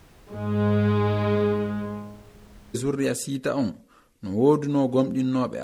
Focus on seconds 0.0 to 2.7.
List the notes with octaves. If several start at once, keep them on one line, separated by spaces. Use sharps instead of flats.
G#2 G#3